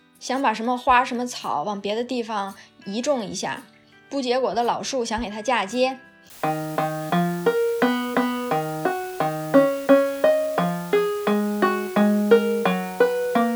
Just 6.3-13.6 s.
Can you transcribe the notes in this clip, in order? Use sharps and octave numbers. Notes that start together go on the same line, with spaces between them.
D#3
D#3
F3
A#4
B3
B3
D#3
F#4
D#3
C#4
C#4
D#5
F3
G#4
G#3
F#4
G#3
A#4
F#3
B4
A#3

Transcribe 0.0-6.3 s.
想把什么花什么草往别的地方移种一下，不结果的老树想给它嫁接，